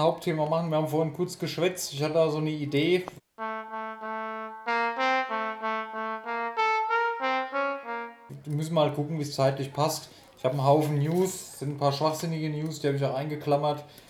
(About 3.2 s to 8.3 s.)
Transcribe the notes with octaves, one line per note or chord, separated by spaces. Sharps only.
A3
A3
A3
A#3
C4
A3
A3
A3
A#3
A4
A#4
C4
C#4
A#3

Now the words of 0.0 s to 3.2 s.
Hauptthema machen. Wir haben vorhin kurz geschwätzt. Ich hatte da so eine Idee.